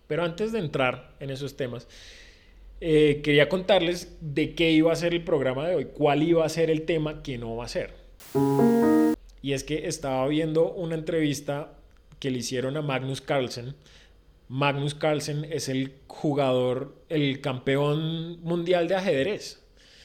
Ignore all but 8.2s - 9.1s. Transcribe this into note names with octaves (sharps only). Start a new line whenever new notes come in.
C#3
A#3
D#4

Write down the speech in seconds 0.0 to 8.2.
Pero antes de entrar en esos temas, eh, quería contarles de qué iba a ser el programa de hoy, cuál iba a ser el tema que no va a ser.